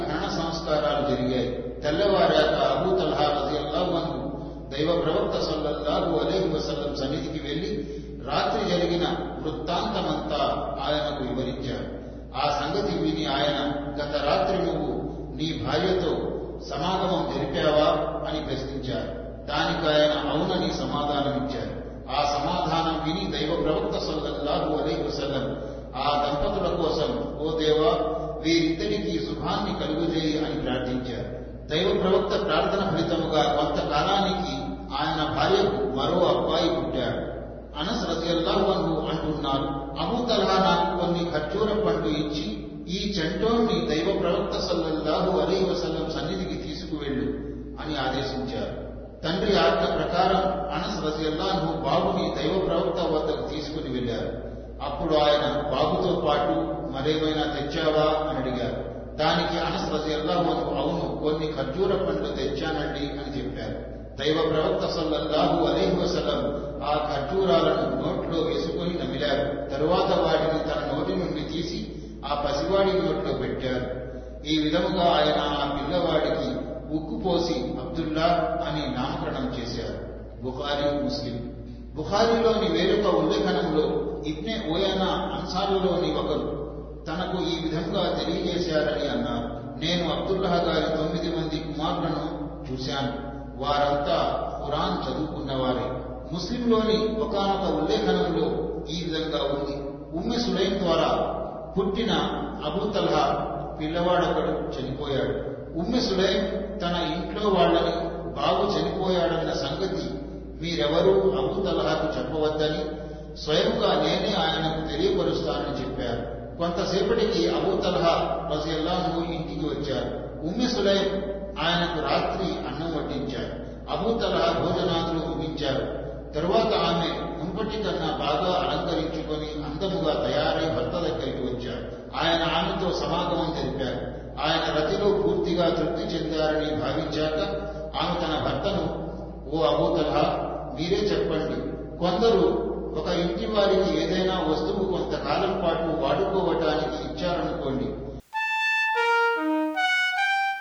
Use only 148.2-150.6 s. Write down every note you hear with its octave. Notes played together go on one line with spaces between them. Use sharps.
A5
A#4
D#4
F#5
G5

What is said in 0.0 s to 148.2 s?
ఖండ సంస్కారాలు జరిగాయి. తెల్లవారాక అబూ తల్హా రజియల్లాహు దైవ ప్రవక్త సల్లల్లాహు అలైహి వసల్లం సన్నిధికి వెళ్ళి రాత్రి జరిగిన వృత్తాంతమంతా ఆయనకు వివరించారు ఆ సంగతి విని ఆయన గత రాత్రి నువ్వు నీ భార్యతో సమాగమం జరిపావా? అని ప్రశ్నించారు దానికి ఆయన అవునని సమాధానమిచ్చారు ఆ సమాధానం విని దైవ ప్రవక్త సల్లల్లాహు అలైహి వసల్లం ఆ దంపతుల కోసం ఓ దేవా వీరిద్దరికి శుభాన్ని కలుగుజేయి అని ప్రార్థించారు. దైవ ప్రవక్త ప్రార్థన ఫలితముగా కొంతకాలానికి ఆయన భార్యకు మరో అబ్బాయి పుట్టాడు. అనస్ రజల్లాహు అంటున్నారు అబూ నాకు కొన్ని ఖర్జూర పండు ఇచ్చి ఈ చెంటోన్ని దైవ ప్రవక్త సల్లల్లాహు అలీ వసల్లం సన్నిధికి తీసుకువెళ్ళు అని ఆదేశించారు. తండ్రి ఆజ్ఞ ప్రకారం అనస్ రజియల్లాహు బాబుని దైవ ప్రవక్త వద్దకు తీసుకుని వెళ్ళారు అప్పుడు ఆయన బాబుతో పాటు మరేమైనా తెచ్చావా అని అడిగారు. దానికి అనస్ రజియల్లాహు అవును కొన్ని ఖర్జూర పండ్లు తెచ్చానండి అని చెప్పారు. దైవ ప్రవక్త సల్లల్లాహు అలైహి వసలం ఆ ఖర్జూరాలను నోట్లో వేసుకొని నమిలారు. తరువాత వాటిని తన నోటి నుండి తీసి ఆ పసివాడి నోట్లో పెట్టారు. ఈ విధముగా ఆయన ఆ పిల్లవాడికి ఉక్కుపోసి అబ్దుల్లా అని నామకరణం చేశారు. బుఖారీ ముస్లిం. బుఖారీలోని వేరొక ఉల్లేఖనంలో ఇబ్నే ఓయానా అన్సారులోని ఒకరు తనకు ఈ విధంగా తెలియజేశారని అన్నారు. నేను అబ్దుల్లా గారి తొమ్మిది మంది కుమారులను చూశాను. వారంతా ఖురాన్ చదువుకున్నవారే. ముస్లింలోని ఒకనొక ఉల్లేఖనంలో ఈ విధంగా ఉంది. ఉమ్మె సులైం ద్వారా పుట్టిన అబూతల్హా పిల్లవాడొకడు చనిపోయాడు. ఉమ్మి సులైం తన ఇంట్లో వాళ్ళని బాబు చనిపోయాడన్న సంగతి మీరెవరూ తలహాకు చెప్పవద్దని స్వయంగా నేనే ఆయనకు తెలియపరుస్తానని చెప్పారు. కొంతసేపటికి అబూతల్హా రజియల్లాహు ఇంటికి వచ్చారు. ఉమ్మి సులైం ఆయనకు రాత్రి అన్నం వడ్డించారు. అబూతల్హా భోజనాదులు ముగించారు. తరువాత ఆమె మునుపటి కన్నా బాగా అలంకరించుకొని అందముగా తయారై భర్త దగ్గరికి వచ్చారు. ఆయన ఆమెతో సమాగమం జరిపారు. ఆయన రతిలో పూర్తిగా తృప్తి చెందారని భావించాక ఆమె తన భర్తను ఓ అబూతలా మీరే చెప్పండి. కొందరు ఒక ఇంటి వారికి ఏదైనా వస్తువు కొంతకాలం పాటు వాడుకోవటానికి ఇచ్చారనుకోండి.